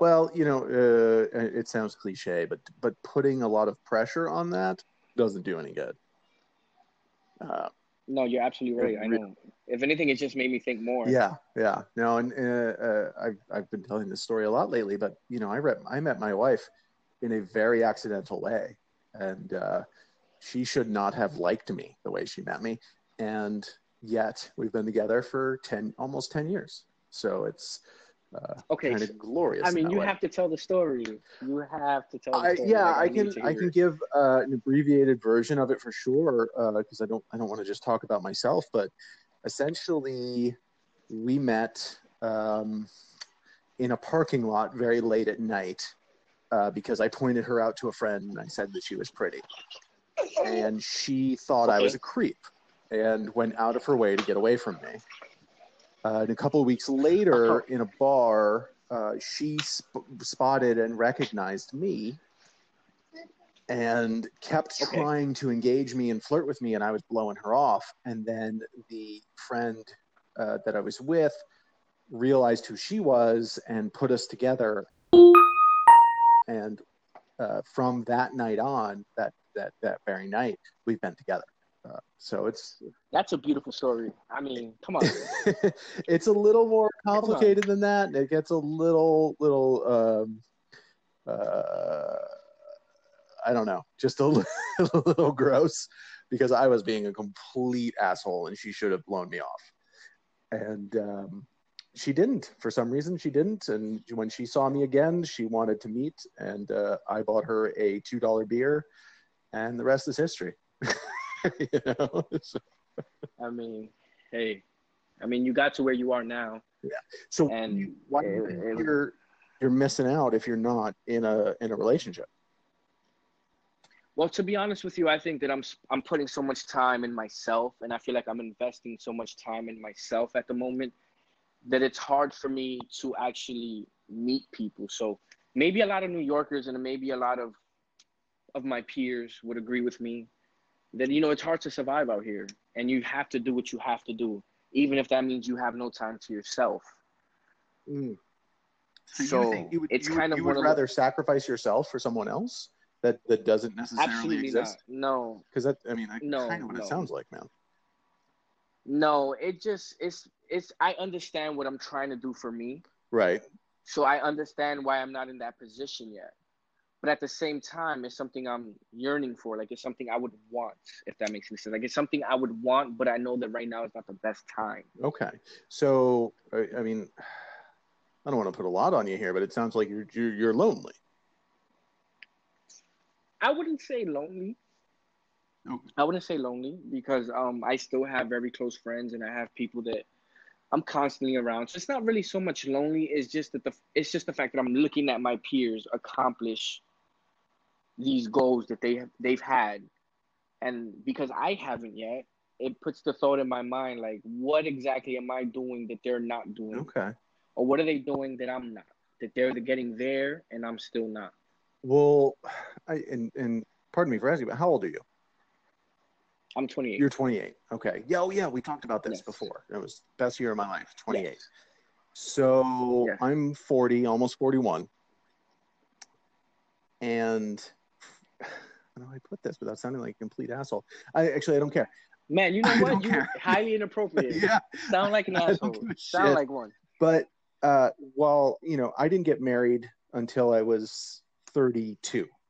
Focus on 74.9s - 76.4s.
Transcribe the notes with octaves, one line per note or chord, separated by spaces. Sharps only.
F4
D#6
A#5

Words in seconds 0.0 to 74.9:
Well, you know, uh, it sounds cliche, but but putting a lot of pressure on that doesn't do any good. Uh, No, you're absolutely right. I know. If anything, it just made me think more. Yeah, yeah. No, and uh, uh, I've I've been telling this story a lot lately, but you know, I re- I met my wife in a very accidental way, and uh, she should not have liked me the way she met me, and yet we've been together for ten, almost ten years. So it's uh, Okay. kind of glorious. I mean, you way. have to tell the story. You have to tell the I, yeah, Like, I need can I can give uh, an abbreviated version of it for sure because I don't I don't want to just talk about myself, but essentially we met um, in a parking lot very late at night uh, because I pointed her out to a friend and I said that she was pretty, and she thought I was a creep and went out of her way to get away from me. Uh, and a couple of weeks later, in a bar, uh, she sp- spotted and recognized me and kept Okay. trying to engage me and flirt with me, and I was blowing her off. And then the friend uh, that I was with realized who she was and put us together.